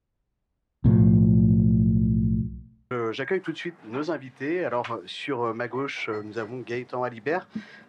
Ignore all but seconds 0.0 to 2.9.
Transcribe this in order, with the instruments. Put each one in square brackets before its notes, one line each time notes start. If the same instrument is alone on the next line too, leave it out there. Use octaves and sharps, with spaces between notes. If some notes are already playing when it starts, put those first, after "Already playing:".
[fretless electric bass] B1 A2 F3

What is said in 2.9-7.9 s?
J'accueille tout de suite nos invités. Alors, sur ma gauche, nous avons Gaëtan Alibert,